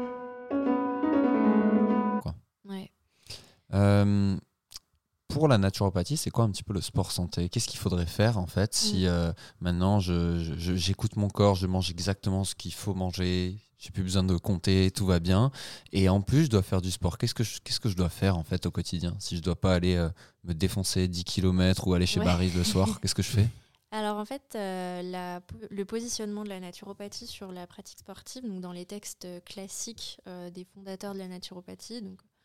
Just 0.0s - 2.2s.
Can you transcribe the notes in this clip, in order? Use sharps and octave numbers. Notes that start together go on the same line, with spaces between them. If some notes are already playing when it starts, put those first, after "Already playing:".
Already playing: B3
C#4
B3
D#4
C#4
B3
A3
G#3
G#3
B3
B3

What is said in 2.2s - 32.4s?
Quoi. Ouais. Euh, pour la naturopathie, c'est quoi un petit peu le sport santé? Qu'est-ce qu'il faudrait faire en fait si Mm. euh, maintenant je- je- je- j'écoute mon corps, je mange exactement ce qu'il faut manger, j'ai plus besoin de compter, tout va bien, et en plus je dois faire du sport. Qu'est-ce que je, qu'est-ce que je dois faire en fait au quotidien? Si je dois pas aller euh, me défoncer 10 km ou aller chez Ouais. Barry le soir, qu'est-ce que je fais? Alors en fait, euh, la le positionnement de la naturopathie sur la pratique sportive, donc dans les textes classiques euh, des fondateurs de la naturopathie, donc